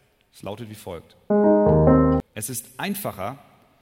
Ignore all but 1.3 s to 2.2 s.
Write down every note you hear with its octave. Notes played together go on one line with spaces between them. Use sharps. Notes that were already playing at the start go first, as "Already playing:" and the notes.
Already playing: G#3
D#4
D#2
C4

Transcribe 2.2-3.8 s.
Es ist einfacher